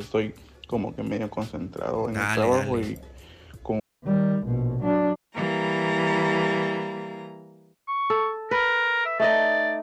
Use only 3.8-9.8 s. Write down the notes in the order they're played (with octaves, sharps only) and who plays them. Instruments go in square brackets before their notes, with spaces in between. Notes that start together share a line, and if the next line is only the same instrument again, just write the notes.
[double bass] D#3 G3
A#1 B2
F#3 D4
[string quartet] E3 G3 A#3 A#5
[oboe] C#6
[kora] A4
[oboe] A#4 [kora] B4
[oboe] E5
[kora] A3 D#4 D#5 [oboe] D5